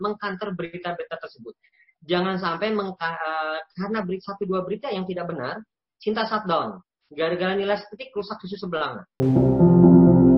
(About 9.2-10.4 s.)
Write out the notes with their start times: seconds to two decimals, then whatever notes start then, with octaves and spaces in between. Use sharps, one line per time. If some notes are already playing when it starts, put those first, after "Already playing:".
Already playing: C3
9.35 C2
9.59 F3
9.83 C2
10.06 C3